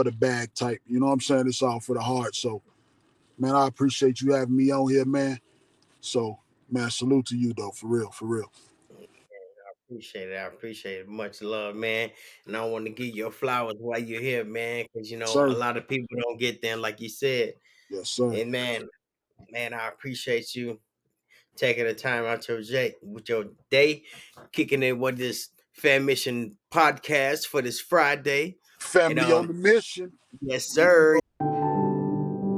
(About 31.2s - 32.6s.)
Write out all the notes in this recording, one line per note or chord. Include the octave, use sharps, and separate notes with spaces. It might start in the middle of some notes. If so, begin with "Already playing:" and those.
D3 G5
A5
G3
D3
G3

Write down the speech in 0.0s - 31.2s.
the bag type. You know what I'm saying? It's all for the heart. So, man, I appreciate you having me on here, man. So man, salute to you though, for real, for real. I appreciate it. I appreciate it. Much love, man. And I want to give your flowers while you're here, man, because you know sir. a lot of people don't get them, like you said. Yes, sir. And man, man, I appreciate you taking the time out your day, with your day, kicking in with this Fammission podcast for this Friday. Family and, um, on the mission. Yes, sir.